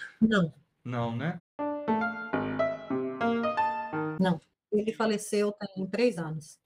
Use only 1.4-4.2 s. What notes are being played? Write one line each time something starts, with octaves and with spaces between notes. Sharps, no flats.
D4
A3
F5
G#1
E5
C3
A#3
D#5
A5
D#3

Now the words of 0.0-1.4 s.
Não, Não, né?